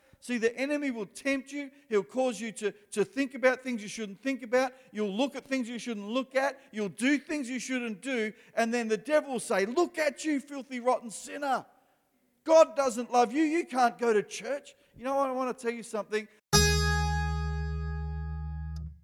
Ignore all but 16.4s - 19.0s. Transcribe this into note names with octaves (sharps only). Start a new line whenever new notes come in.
D2 D#3 G#4 G#5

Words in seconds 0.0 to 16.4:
See, the enemy will tempt you. He'll cause you to, to think about things you shouldn't think about. You'll look at things you shouldn't look at. You'll do things you shouldn't do. And then the devil will say, Look at you, filthy, rotten sinner. God doesn't love you. You can't go to church. You know what? I want to tell you something.